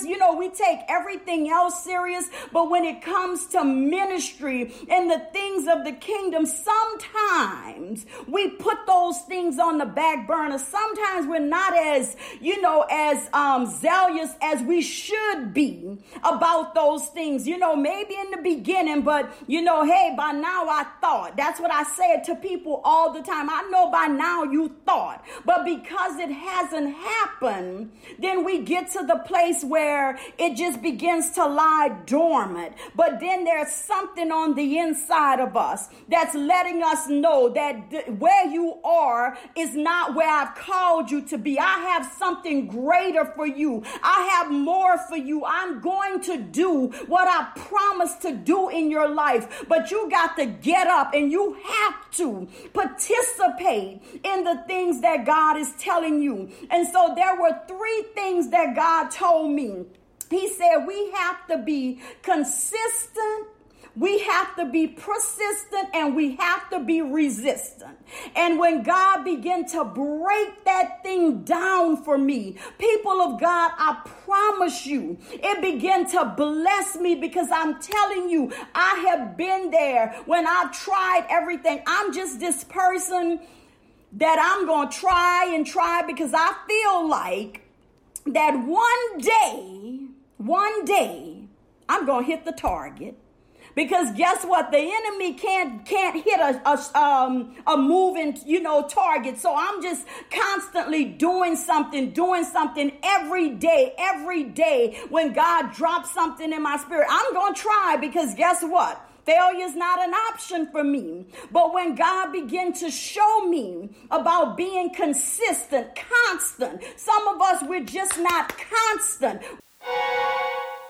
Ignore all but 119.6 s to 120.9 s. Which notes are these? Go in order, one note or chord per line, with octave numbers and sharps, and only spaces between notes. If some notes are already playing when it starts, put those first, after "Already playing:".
B4 C5 F#5 G#5 A#5 C#6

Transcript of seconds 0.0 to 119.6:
You know, we take everything else serious, but when it comes to ministry and the things of the kingdom, sometimes we put those things on the back burner. Sometimes we're not as, you know, as um, zealous as we should be about those things. You know, maybe in the beginning, but you know, hey, by now I thought. That's what I said to people all the time. I know by now you thought, but because it hasn't happened, then we get to the place where it just begins to lie dormant. But then there's something on the inside of us that's letting us know that th- where you are is not where I've called you to be. I have something greater for you. I have more for you you, I'm going to do what I promised to do in your life. But you got to get up and you have to participate in the things that God is telling you. And so there were three things that God told me. He said we have to be consistent we have to be persistent and we have to be resistant. And when God began to break that thing down for me, people of God, I promise you, it began to bless me because I'm telling you, I have been there when I've tried everything. I'm just this person that I'm going to try and try because I feel like that one day, one day, I'm going to hit the target because guess what? The enemy can't can't hit a a, um, a moving you know target. So I'm just constantly doing something, doing something every day, every day. When God drops something in my spirit, I'm gonna try because guess what? Failure is not an option for me. But when God began to show me about being consistent, constant, some of us, we're just not constant.